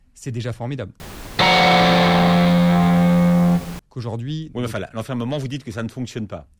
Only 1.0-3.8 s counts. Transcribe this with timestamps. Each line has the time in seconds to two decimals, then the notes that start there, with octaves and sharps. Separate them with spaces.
1.40 F3 A4 D5 F#5 A#5